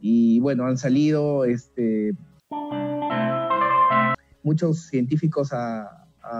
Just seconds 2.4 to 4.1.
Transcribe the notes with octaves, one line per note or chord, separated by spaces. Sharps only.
D4
C2 D4
D4
C3 A3 C4 E4
C2 C5
D5
C5
C3 A3 C4 E5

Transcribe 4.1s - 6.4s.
muchos científicos a,